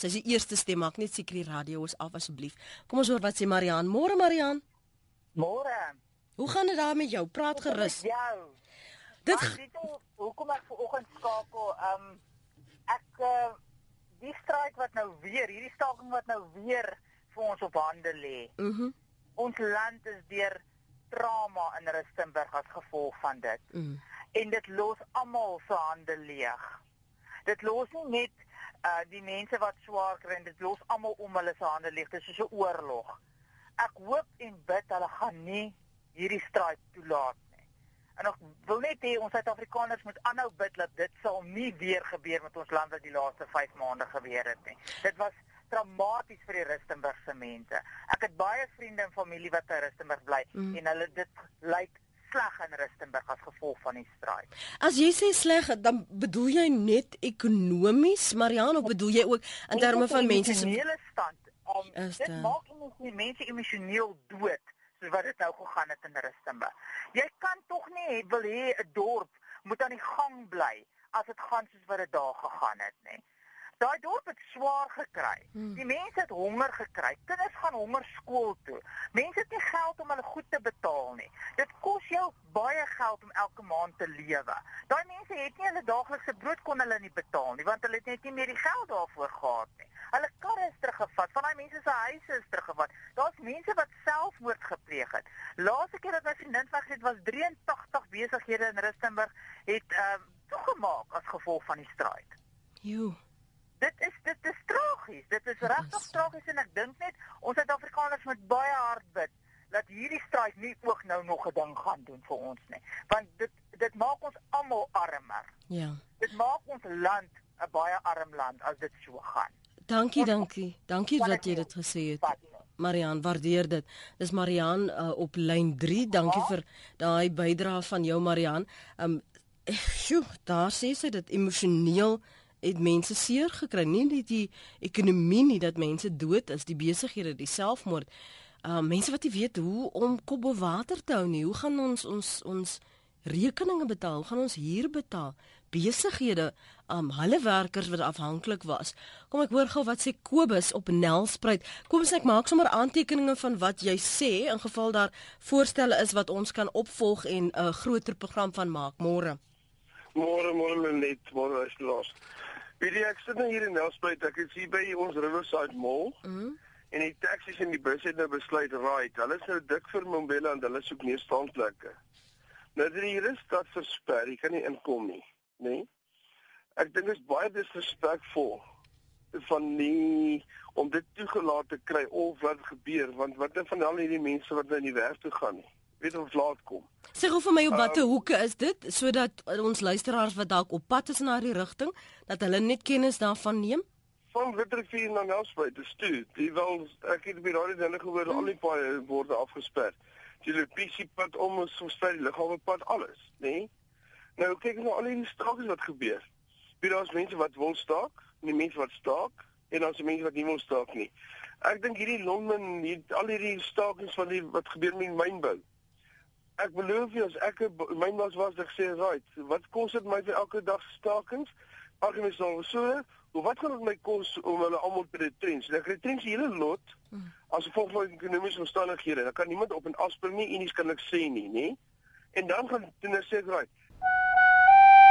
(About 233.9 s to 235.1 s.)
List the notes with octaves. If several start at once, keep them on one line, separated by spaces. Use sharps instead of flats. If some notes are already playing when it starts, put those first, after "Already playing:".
F#5
F#5
G5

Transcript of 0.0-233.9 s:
Sy is die eerste stem maak net seker die radio is af asseblief. Kom ons hoor wat sê Marian. Môre Marian. Môre. Hoe gaan dit daar met jou? Praat gerus. Jou. Dit hoekom ek vanoggend skakel, ehm um, ek uh, die stryd wat nou weer, hierdie staking wat nou weer vir ons op hande lê. Mhm. Mm ons land is deur trauma in Rustenburg as gevolg van dit. Mm. En dit los almal se hande leeg. Dit los nie net uh die mense wat swaar kry, dit los almal om hulle se hande leeg. Dit is so 'n oorlog ek hoop en bid hulle gaan nie hierdie stryd toelaat nie. En ek wil net hê ons Suid-Afrikaners moet aanhou bid dat dit sal nie weer gebeur met ons land wat die laaste 5 maande gebeur het nie. Dit was traumaties vir die Rustenburg se mense. Ek het baie vriende en familie wat in Rustenburg bly mm. en hulle dit lyk sleg in Rustenburg as gevolg van die stryd. As jy sê sleg, dan bedoel jy net ekonomies, Mariano, bedoel jy ook in terme van mense se hele stand om dit maak nie mense emosioneel dood soos wat dit nou gegaan het in Rustenburg. Jy kan tog nie wil hê 'n dorp moet aan die gang bly as dit gaan soos wat dit daar gegaan het nie. Daai dorp het swaar gekry. Hmm. Die mense het honger gekry. Kinders gaan honger skool toe. Mense het nie geld om hulle goed te betaal nie. Dit kos jou baie geld om elke maand te lewe. Daai mense het nie hulle daaglikse brood kon hulle nie betaal nie want hulle het net nie meer die geld daarvoor gehad nie. Hulle karre is teruggevat, van daai mense se huise is teruggevat. Daar's mense wat selfmoord gepleeg het. Laaste keer dat my vriendin was, het was 83 besighede in Rustenburg het ehm uh, toegemaak as gevolg van die stryd. Jo. Dit is dit is tragies. Dit is regtig tragies en ek dink net ons Suid-Afrikaners moet baie hard bid dat hierdie stryd nie ook nou nog 'n ding gaan doen vir ons nie. Want dit dit maak ons almal armer. Ja. Dit maak ons land 'n baie arm land as dit so gaan. Dankie, dankie. Dankie dat jy dit gesê het. Marian, waardeer dit. Dis Marian uh, op lyn 3. Dankie ja. vir daai bydrae van jou Marian. Um sjoe, daar sê sy dit emosioneel het mense seer gekry. Nie net die ekonomie nie dat mense dood is, die besighede, die selfmoord. Uh mense wat nie weet hoe om kop bo water te hou nie. Hoe gaan ons ons ons rekeninge betaal? Gaan ons huur betaal? Besighede, um hulle werkers wat afhanklik was. Kom ek hoor gou wat sê Kobus op Nelspruit. Kobus ek maak sommer aantekeninge van wat jy sê in geval daar voorstelle is wat ons kan opvolg en 'n uh, groter program van maak môre. Môre môre net, môre is los. Wie die ek sit nou hier in Nelspruit, ek is hier by ons Riverside Mall. Mm en die taksies en die busse het nou besluit right. Hulle is nou dik vir Mombela en hulle soek nie staanplekke. Nou dit hier is stad versper, jy kan nie inkom nie, nê? Nee? Ek dink dit is baie disrespekvol van nie om dit toegelaat te kry of wat gebeur want wat van al hierdie mense wat nou in die werk toe gaan nie weet of laat kom. Sê gou vir my op watter um, hoeke is dit sodat ons luisteraars wat dalk op pad is na die rigting dat hulle net kennis daarvan neem? Van Witrifuur na Nelspruit, dis toe. Die wel ek het by daardie dinge gehoor hmm. al die paaie word afgesper. Die Lepisi pad om ons die lughawe pad alles, nê? Nee? Nou kyk nou al hierdie stakings wat gebeur. Wie daar's mense wat wil staak, en die mense wat staak en se mense wat nie wil staak nie. Ek dink hierdie Londen, hier, al hierdie stakings van die wat gebeur met mynbou ek beloof jy as ek my mas was ek sê right wat kos dit my vir elke dag stakings? Argumente sou so hoe wat gaan dit my kos om hulle almal te retrens ek retrens die hele lot hmm. as gevolg van ekonomiese omstandighede. Dan kan niemand op en afspring nie en iets kan ek sê nie nê? En dan gaan hulle sê right